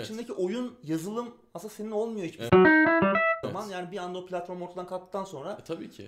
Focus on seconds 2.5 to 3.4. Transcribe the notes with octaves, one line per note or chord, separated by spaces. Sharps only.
F#3
D#4
E4
G3
E5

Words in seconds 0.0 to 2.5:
içindeki oyun, yazılım aslında senin olmuyor hiçbir Evet.